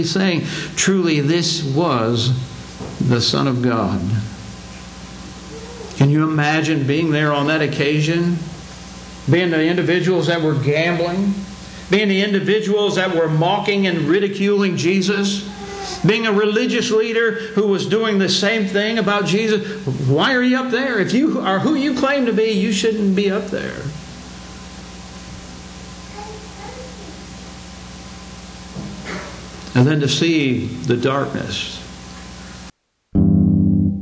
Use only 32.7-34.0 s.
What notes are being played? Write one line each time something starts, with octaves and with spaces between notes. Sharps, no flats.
E2 G2